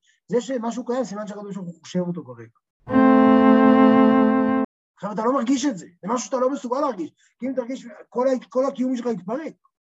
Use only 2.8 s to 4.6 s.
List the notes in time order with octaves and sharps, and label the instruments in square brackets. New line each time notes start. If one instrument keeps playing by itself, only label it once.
[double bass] A3 C4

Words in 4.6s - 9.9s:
עכשיו אתה לא מרגיש את זה, זה משהו שאתה לא מסוגל להרגיש, כי אם תרגיש, כל, כל הקיום שלך יתפרק.